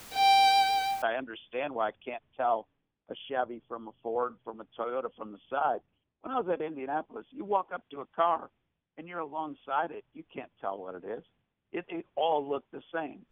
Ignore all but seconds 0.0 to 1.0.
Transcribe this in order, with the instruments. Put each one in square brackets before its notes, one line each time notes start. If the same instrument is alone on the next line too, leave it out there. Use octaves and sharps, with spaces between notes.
[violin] G5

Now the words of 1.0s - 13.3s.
I understand why I can't tell a Chevy from a Ford from a Toyota from the side. When I was at Indianapolis, you walk up to a car and you're alongside it, you can't tell what it is. It, it all look the same.